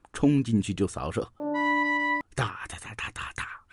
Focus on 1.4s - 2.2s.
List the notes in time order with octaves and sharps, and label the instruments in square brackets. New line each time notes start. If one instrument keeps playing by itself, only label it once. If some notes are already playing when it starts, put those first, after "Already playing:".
Already playing: [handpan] D4
[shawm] B5
B5
B5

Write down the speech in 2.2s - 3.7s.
哒哒哒哒哒哒，